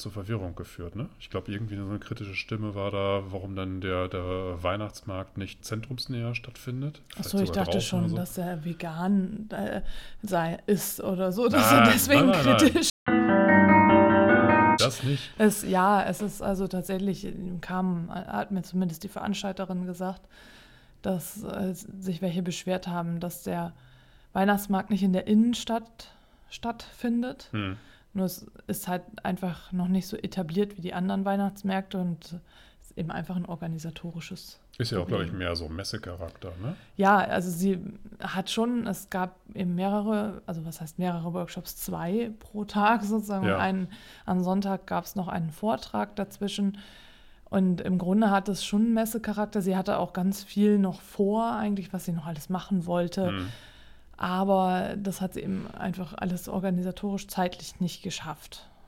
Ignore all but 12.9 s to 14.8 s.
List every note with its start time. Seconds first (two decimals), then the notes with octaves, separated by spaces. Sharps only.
13.08 A2 B3
13.29 G3
13.48 G2 D#4
13.69 G#2 D#4
13.89 A2 G3
14.10 G3
14.29 A#2 B3
14.49 D#4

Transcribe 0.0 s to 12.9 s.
zur Verwirrung geführt. Ne? Ich glaube, irgendwie so eine kritische Stimme war da, warum dann der, der Weihnachtsmarkt nicht zentrumsnäher stattfindet. Achso, ich dachte schon, so. dass er vegan äh, sei, ist oder so. Das Nein, ist deswegen nein, nein, nein, kritisch.